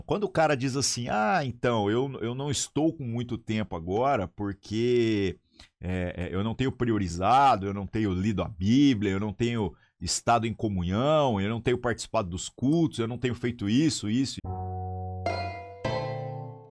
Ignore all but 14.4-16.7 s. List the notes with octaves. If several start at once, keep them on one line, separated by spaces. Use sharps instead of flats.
F#2 F#3
B4 F5
A#2 D3 A3 C4 C5 B5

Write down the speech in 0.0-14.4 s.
Quando o cara diz assim, ah, então, eu, eu não estou com muito tempo agora porque é, é eu não tenho priorizado, eu não tenho lido a Bíblia, eu não tenho estado em comunhão, eu não tenho participado dos cultos, eu não tenho feito isso, isso,